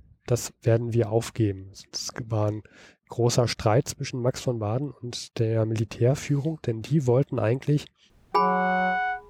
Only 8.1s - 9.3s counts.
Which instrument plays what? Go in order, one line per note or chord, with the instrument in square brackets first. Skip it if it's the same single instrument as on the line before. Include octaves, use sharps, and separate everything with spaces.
[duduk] F#3 [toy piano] G#4 G#5 B5 [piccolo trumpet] F#5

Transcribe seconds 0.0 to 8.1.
das werden wir aufgeben. Es war ein großer Streit zwischen Max von Baden und der Militärführung, denn die wollten eigentlich